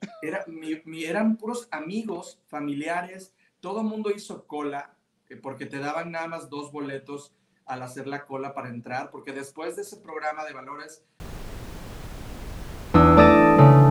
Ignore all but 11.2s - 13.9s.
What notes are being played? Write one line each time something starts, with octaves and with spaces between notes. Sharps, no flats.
E2 D4 D#6 E6
A3 D5 D#6 A6 A#6 E7
C#3 A3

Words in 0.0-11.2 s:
Era, mi, eran puros amigos, familiares, todo el mundo hizo cola, eh, porque te daban nada más dos boletos al hacer la cola para entrar, porque después de ese programa de valores